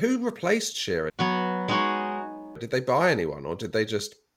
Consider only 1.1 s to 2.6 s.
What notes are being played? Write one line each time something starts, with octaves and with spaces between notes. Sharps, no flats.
F#3 B3 F#4
G#3 D#4 F#4 C#5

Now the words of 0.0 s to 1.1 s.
Who replaced Shearer?